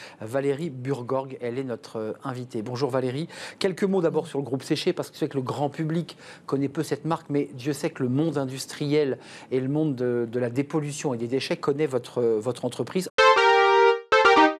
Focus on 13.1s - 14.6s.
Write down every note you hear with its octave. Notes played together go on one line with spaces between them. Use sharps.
A4 C5
G4 A#4
A4 C5
G4 A#4
D#4 G4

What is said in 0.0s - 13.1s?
Valérie Burgorg. Elle est notre euh, invitée. Bonjour Valérie. Quelques mots d'abord sur le groupe Séché, parce que c'est que le grand public connaît peu cette marque, mais Dieu sait que le monde industriel et le monde de, de la dépollution et des déchets connaît votre, euh, votre entreprise.